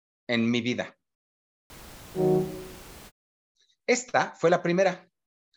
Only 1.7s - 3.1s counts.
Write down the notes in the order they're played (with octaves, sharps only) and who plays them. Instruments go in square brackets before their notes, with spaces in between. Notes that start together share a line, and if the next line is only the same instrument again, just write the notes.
[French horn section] D#2 D#3 F#3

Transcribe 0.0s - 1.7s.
en mi vida.